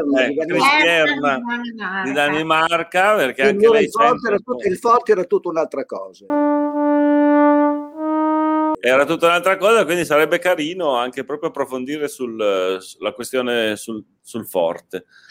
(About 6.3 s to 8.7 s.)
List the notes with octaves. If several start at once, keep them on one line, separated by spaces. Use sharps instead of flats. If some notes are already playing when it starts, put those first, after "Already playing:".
Already playing: D4
D4
D#4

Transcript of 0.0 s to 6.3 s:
eh, Cristiana di Danimarca, perché il anche lei il forte, era tutto, il forte era tutta un'altra cosa.